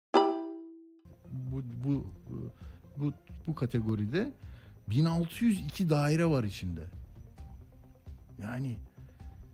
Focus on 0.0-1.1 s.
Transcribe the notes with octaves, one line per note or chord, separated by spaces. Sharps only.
E4 G4 B5